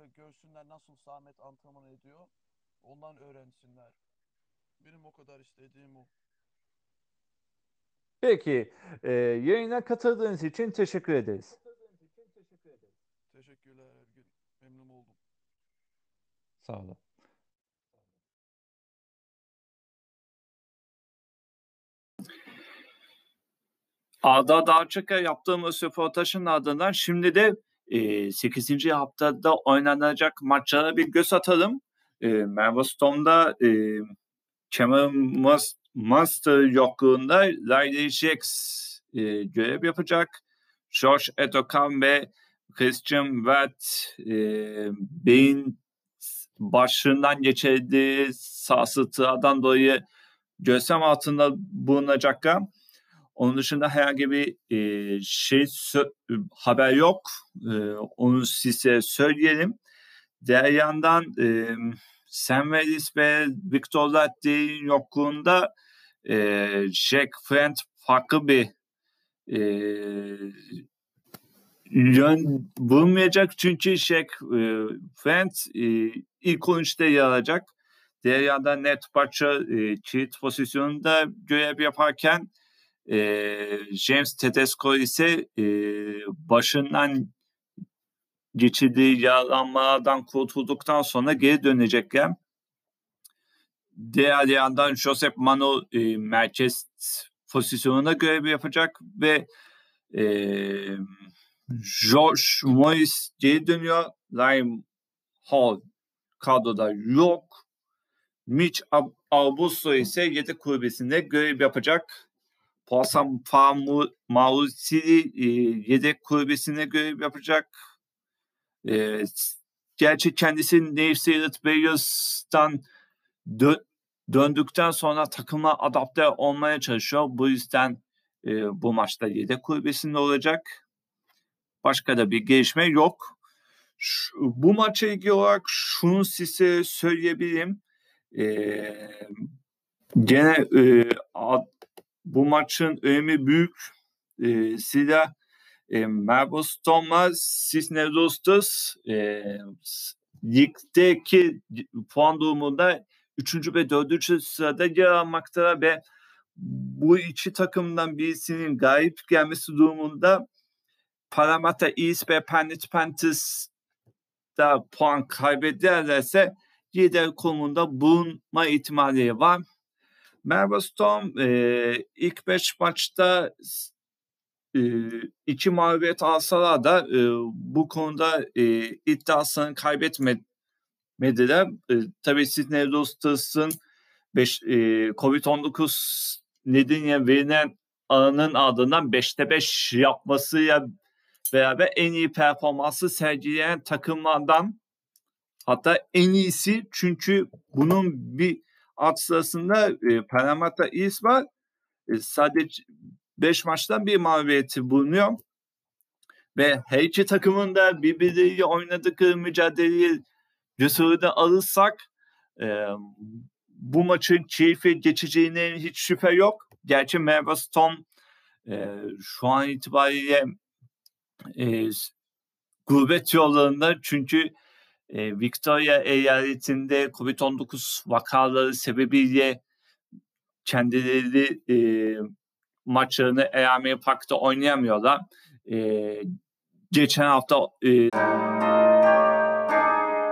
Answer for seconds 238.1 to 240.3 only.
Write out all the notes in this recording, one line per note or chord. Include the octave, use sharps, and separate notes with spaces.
A2 G3 D#4
F4 A4 D#5
G4 C#5
D4 D#4 G#4